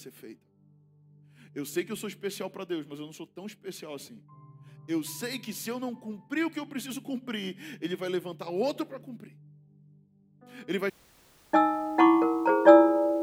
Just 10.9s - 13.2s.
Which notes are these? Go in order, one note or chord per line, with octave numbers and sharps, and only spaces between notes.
D#4 D#5 G#5 D#6 E6
E4 F#5 A5 B5 C#6 D6
A#4
G#4 C5 A#5
E4 F4 D5 G#5 D#6 E6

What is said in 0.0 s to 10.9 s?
ser feita. Eu sei que eu sou especial para Deus, mas eu não sou tão especial assim. Eu sei que se eu não cumprir o que eu preciso cumprir, Ele vai levantar outro para cumprir. Ele vai